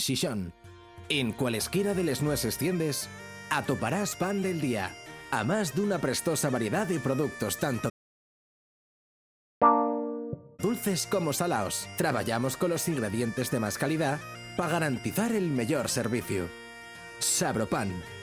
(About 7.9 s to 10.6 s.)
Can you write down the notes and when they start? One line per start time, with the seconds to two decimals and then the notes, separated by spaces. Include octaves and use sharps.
9.62 A#3 D4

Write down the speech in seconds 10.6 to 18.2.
dulces como salados. Trabajamos con los ingredientes de más calidad para garantizar el mejor servicio. Sabropan,